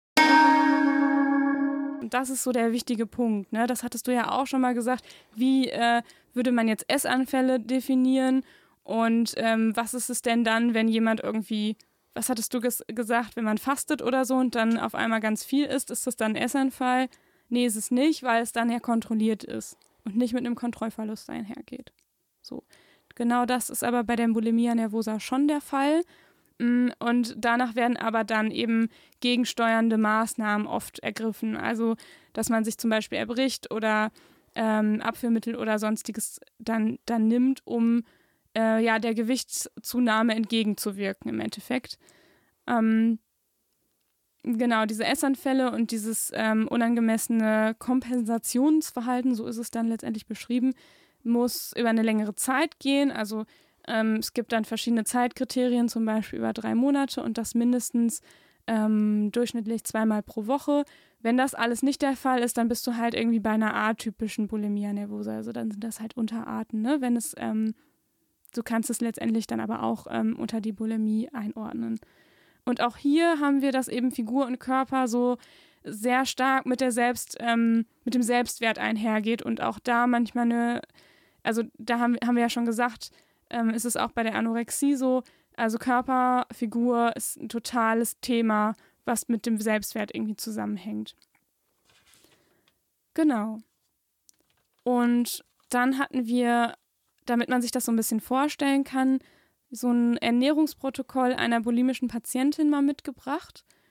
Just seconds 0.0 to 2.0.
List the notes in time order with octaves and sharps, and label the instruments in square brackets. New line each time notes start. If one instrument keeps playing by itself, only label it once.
[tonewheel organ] C#4 [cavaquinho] D#4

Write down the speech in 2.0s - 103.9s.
Und das ist so der wichtige Punkt. Ne? Das hattest du ja auch schon mal gesagt. Wie äh, würde man jetzt Essanfälle definieren? Und ähm, was ist es denn dann, wenn jemand irgendwie, was hattest du ges gesagt, wenn man fastet oder so und dann auf einmal ganz viel isst, ist das dann ein Essanfall? Nee, ist es nicht, weil es dann ja kontrolliert ist und nicht mit einem Kontrollverlust einhergeht. So. Genau das ist aber bei der Bulimia nervosa schon der Fall. Mm, Und danach werden aber dann eben gegensteuernde Maßnahmen oft ergriffen. Also, dass man sich zum Beispiel erbricht oder ähm, Abführmittel oder sonstiges dann, dann nimmt, um äh, ja, der Gewichtszunahme entgegenzuwirken im Endeffekt. Ähm, genau, diese Essanfälle und dieses ähm, unangemessene Kompensationsverhalten, so ist es dann letztendlich beschrieben, muss über eine längere Zeit gehen. Also ähm, es gibt dann verschiedene Zeitkriterien, zum Beispiel über drei Monate und das mindestens ähm, durchschnittlich zweimal pro Woche. Wenn das alles nicht der Fall ist, dann bist du halt irgendwie bei einer atypischen Bulimia nervosa. Also dann sind das halt Unterarten, ne? Wenn es, ähm, du kannst es letztendlich dann aber auch ähm, unter die Bulimie einordnen. Und auch hier haben wir, dass eben Figur und Körper so sehr stark mit der Selbst, ähm, mit dem Selbstwert einhergeht und auch da manchmal eine, also da haben, haben wir ja schon gesagt, ähm, ist es auch bei der Anorexie so, also Körper, Figur ist ein totales Thema, was mit dem Selbstwert irgendwie zusammenhängt. Genau. Und dann hatten wir, damit man sich das so ein bisschen vorstellen kann, so ein Ernährungsprotokoll einer bulimischen Patientin mal mitgebracht.